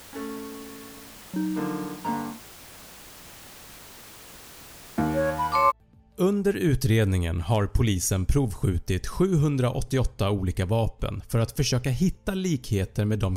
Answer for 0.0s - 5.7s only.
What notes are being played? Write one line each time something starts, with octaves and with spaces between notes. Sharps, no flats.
A3 C#4
F#3 D#4
D3 F3 A#3
G2 D3 A#3 A#5
D#2
C#5
B5
C#5 A5 C6 D6